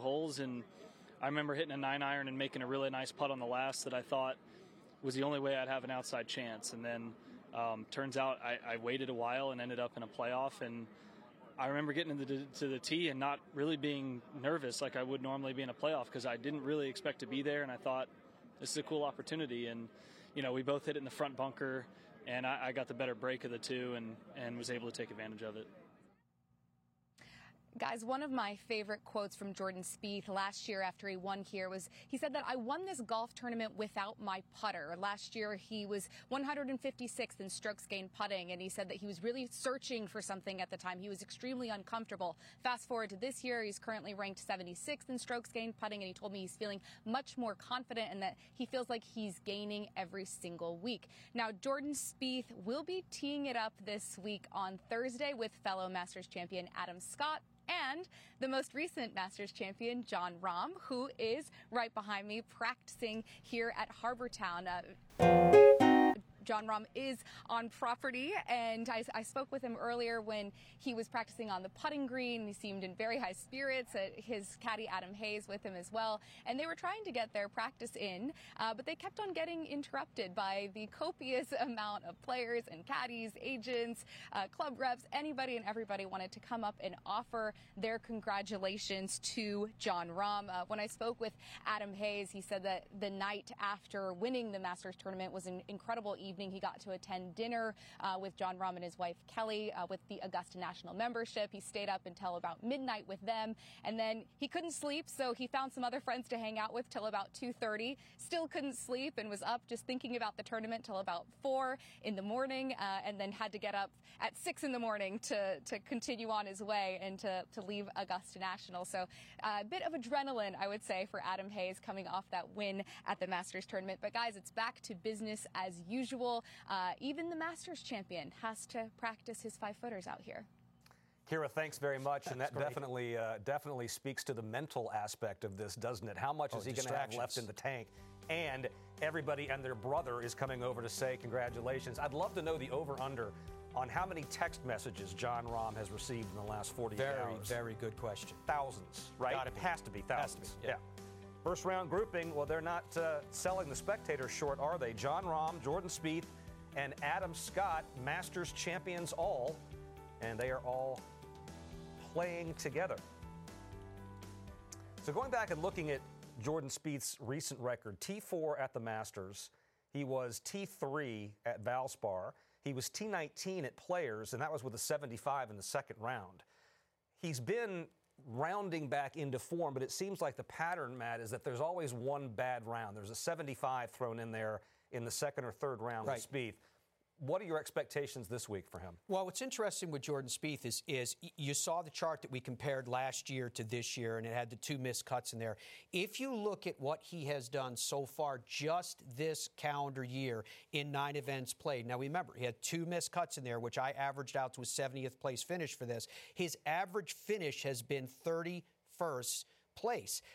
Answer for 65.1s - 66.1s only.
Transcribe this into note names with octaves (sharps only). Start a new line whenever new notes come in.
E2 F3
G#4 C#5 G#5
C4 D#4 F#4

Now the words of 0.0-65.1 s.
holes, and I remember hitting a nine iron and making a really nice putt on the last that I thought was the only way I'd have an outside chance. And then um, turns out I, I waited a while and ended up in a playoff and I remember getting to the, to the tee and not really being nervous like I would normally be in a playoff because I didn't really expect to be there, and I thought this is a cool opportunity. And you know, we both hit it in the front bunker, and I, I got the better break of the two, and and was able to take advantage of it. Guys, one of my favorite quotes from Jordan Spieth last year after he won here was he said that I won this golf tournament without my putter. Last year he was 156th in strokes gained putting and he said that he was really searching for something at the time. He was extremely uncomfortable. Fast forward to this year, he's currently ranked 76th in strokes gained putting and he told me he's feeling much more confident and that he feels like he's gaining every single week. Now, Jordan Spieth will be teeing it up this week on Thursday with fellow Masters champion Adam Scott and the most recent Masters champion, Jon Rahm, who is right behind me practicing here at Harbour Town. Uh,